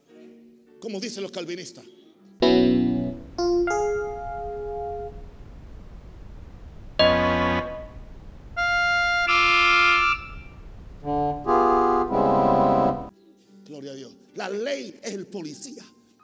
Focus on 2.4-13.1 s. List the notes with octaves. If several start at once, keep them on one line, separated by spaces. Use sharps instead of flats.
B2 F#3 B3 C#4 E4
F4
G#4 F5
F2 B3 C#4 D#5
F5
F4 D6 E6 F6
D3
B3 F4 G4 G#4
C#3 G3 G#3 B3 C4 E4